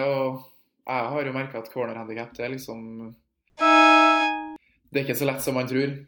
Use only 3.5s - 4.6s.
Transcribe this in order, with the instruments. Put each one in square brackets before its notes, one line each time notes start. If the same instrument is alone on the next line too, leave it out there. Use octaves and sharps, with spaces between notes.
[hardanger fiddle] D#4 G#5 [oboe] E5